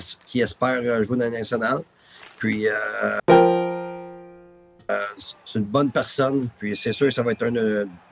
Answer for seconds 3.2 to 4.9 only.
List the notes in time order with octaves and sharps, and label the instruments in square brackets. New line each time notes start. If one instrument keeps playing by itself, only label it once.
[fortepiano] F3 A#4 G5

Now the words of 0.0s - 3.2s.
qui espèrent jouer dans la nationale. Puis